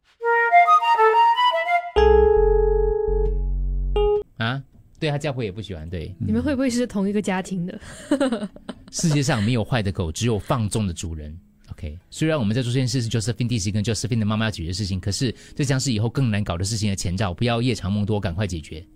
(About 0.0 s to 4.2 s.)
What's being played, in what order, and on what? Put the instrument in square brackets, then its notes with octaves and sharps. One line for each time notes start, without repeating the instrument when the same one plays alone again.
[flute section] A#4
F5
D#6
A#5
A4
A#5
B5
E5
F5
[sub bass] B1 [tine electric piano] G#4 A4 G#5
[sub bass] F#1
F#1
[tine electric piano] G#4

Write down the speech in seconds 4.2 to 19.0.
啊。对他家婆也不喜欢，对，你们会不会是同一个家庭的？世界上没有坏的狗，只有放纵的主人。OK，虽然我们在做这件事是 Josephine 弟媳跟 Josephine 的妈妈要解决的事情，可是这将是以后更难搞的事情的前兆，不要夜长梦多，赶快解决。